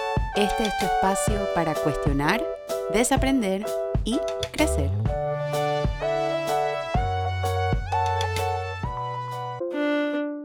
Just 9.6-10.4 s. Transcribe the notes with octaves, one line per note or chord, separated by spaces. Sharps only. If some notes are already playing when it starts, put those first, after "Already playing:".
Already playing: F4 C5
D4